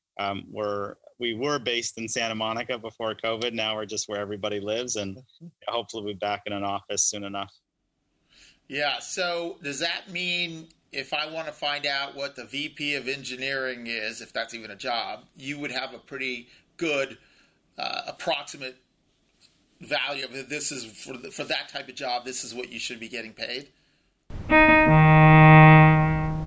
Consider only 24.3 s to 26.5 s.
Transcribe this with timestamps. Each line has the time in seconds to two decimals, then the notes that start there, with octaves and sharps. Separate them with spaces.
24.50 D#4
24.88 D#3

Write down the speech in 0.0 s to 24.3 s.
um, we're we were based in Santa Monica before COVID. Now we're just where everybody lives, and hopefully we'll be back in an office soon enough. Yeah. So does that mean if I want to find out what the VP of engineering is, if that's even a job, you would have a pretty good uh, approximate value of it. This is for the, for that type of job. This is what you should be getting paid.